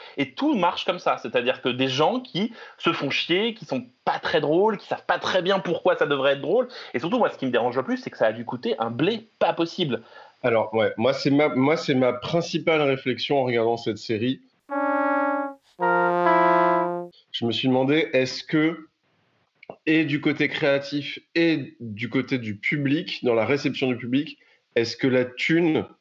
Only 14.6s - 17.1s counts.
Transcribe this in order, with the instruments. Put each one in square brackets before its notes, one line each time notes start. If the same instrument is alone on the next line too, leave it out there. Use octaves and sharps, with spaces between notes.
[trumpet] C#4 [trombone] D4
[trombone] F3 [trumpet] A#4
[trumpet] E4